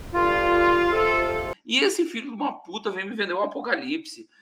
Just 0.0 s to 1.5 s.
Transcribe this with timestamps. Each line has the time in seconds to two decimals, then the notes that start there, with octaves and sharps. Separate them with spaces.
0.14 G2 D3 G3 F4
0.92 F2 C3 F3 A4